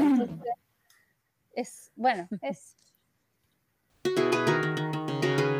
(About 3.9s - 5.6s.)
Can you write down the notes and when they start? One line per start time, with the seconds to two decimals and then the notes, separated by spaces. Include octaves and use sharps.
4.05 F#4
4.17 B2 E4 G#4
4.32 B2 G#4 B4
4.47 D#3 F#4 A#4
4.63 D#3
4.77 D#3
4.93 D#3
5.08 C#3
5.22 C#3 F#4 A#4
5.38 D#3 G#4 B4